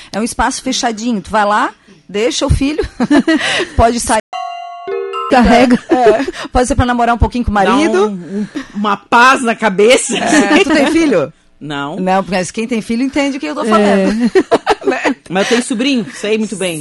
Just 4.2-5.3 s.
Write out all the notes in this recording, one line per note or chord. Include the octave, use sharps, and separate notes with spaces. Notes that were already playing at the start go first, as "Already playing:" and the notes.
F5 F#5 C#6 F7
G4 A#4
C6 D#6 E6 F7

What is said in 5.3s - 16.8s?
Carrega. É, pode ser para namorar um pouquinho com o marido. Um, um, uma paz na cabeça. É, tu tem filho? Não. Não, mas quem tem filho entende o que eu tô falando. É. Né? Mas eu tenho sobrinho, sei muito bem.